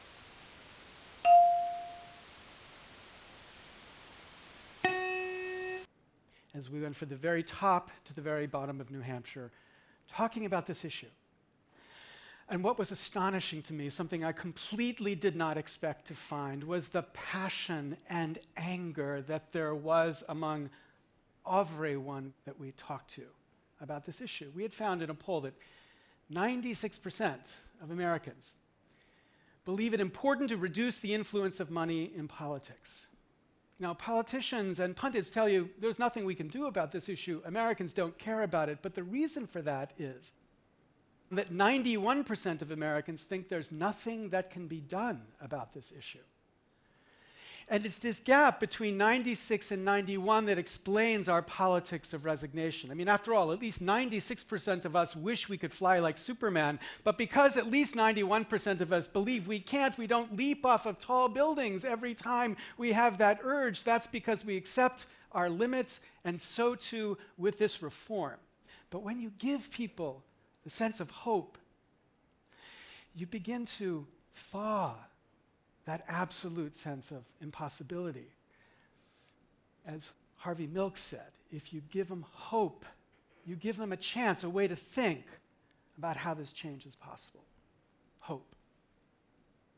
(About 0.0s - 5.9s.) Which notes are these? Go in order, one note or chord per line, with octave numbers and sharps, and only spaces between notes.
F5
F#4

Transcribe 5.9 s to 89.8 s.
as we went from the very top to the very bottom of New Hampshire, talking about this issue. And what was astonishing to me, something I completely did not expect to find, was the passion and anger that there was among everyone that we talked to about this issue. We had found in a poll that 96% of Americans believe it important to reduce the influence of money in politics. Now, politicians and pundits tell you there's nothing we can do about this issue. Americans don't care about it. But the reason for that is that 91% of Americans think there's nothing that can be done about this issue. And it's this gap between 96 and 91 that explains our politics of resignation. I mean, after all, at least 96% of us wish we could fly like Superman, but because at least 91% of us believe we can't, we don't leap off of tall buildings every time we have that urge. That's because we accept our limits, and so too with this reform. But when you give people the sense of hope, you begin to thaw that absolute sense of impossibility. As Harvey Milk said, if you give them hope, you give them a chance, a way to think about how this change is possible. Hope.